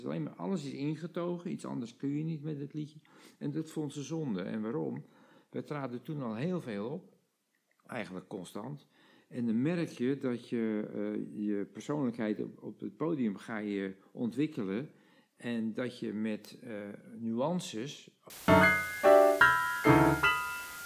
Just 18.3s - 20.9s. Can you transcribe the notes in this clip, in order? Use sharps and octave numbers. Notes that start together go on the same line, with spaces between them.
F#2 D3 D#4 A4
D#6 F#6 G#6 C7
D4 F#4 G4 D5 E5
B5 E6 F6 G6 G#6 A#6
D2 C#3 E3 D#4 A4 C7
B5 D#6 F6 B6 E7 F#7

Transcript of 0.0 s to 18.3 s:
alleen maar, alles is ingetogen. Iets anders kun je niet met het liedje. En dat vond ze zonde. En waarom? We traden toen al heel veel op. Eigenlijk constant. En dan merk je dat je eh, je persoonlijkheid op, op het podium ga je ontwikkelen. En dat je met eh, nuances,